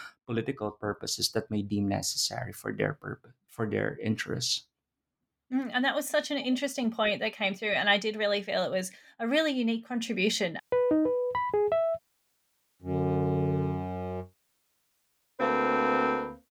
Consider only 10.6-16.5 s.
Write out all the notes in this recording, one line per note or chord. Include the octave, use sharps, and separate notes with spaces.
B4
D#4
B4
B5
G#4
E5
F#2 D3
D2 A#3 C4 B4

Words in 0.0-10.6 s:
political purposes that may deem necessary for their purpose for their interests and that was such an interesting point that came through, and I did really feel it was a really unique contribution.